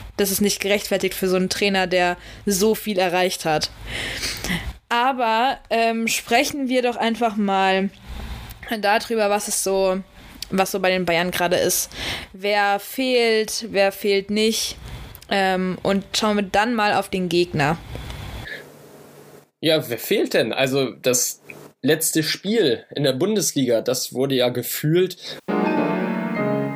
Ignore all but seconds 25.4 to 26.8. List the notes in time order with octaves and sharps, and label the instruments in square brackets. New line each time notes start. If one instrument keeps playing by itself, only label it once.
[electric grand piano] F#3 G#3 A#3 D4 F4 F#4
D#4 G#5 A5 D#7
E3 F#3 A3 A#3 D4
C#3 G#3 D#5 C7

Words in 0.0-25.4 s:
das ist nicht gerechtfertigt für so einen Trainer, der so viel erreicht hat. Aber ähm, sprechen wir doch einfach mal darüber, was es so was so bei den Bayern gerade ist. Wer fehlt, wer fehlt nicht. Ähm, und schauen wir dann mal auf den Gegner. Ja, wer fehlt denn? Also das letzte Spiel in der Bundesliga, das wurde ja gefühlt